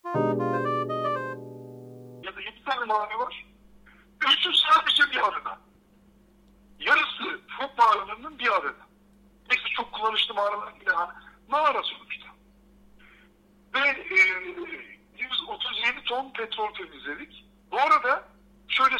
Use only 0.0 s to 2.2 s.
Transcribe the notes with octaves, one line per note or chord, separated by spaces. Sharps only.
F4
B2 G#3 D4 D#4 G4
F4
C5
D5
D#5
D5
C5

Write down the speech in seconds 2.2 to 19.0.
ya da 7 tane mağara var. Üçü sadece bir arada. Yarısı Fok mağaralarının bir arada. Neyse çok kullanışlı mağaralar bile mağara sonuçta. Ve e, 137 ton petrol temizledik. Bu arada şöyle